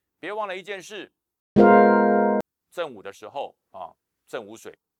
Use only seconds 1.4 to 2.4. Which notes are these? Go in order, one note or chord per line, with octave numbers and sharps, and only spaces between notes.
G#3 B3 F4 A#4 C5 F5